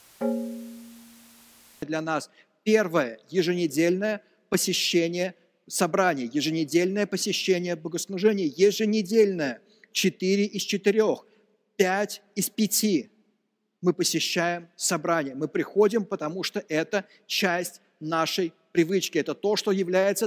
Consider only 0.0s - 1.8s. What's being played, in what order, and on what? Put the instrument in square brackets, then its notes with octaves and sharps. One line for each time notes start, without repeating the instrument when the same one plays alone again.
[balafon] A#3 G#4 C5 C#5 G#5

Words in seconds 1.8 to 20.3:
для нас. Первое– еженедельное посещение собраний, еженедельное посещение богослужения, еженедельное, четыре из четырех, пять из пяти мы посещаем собрание. Мы приходим, потому что это часть нашей привычки, это то, что является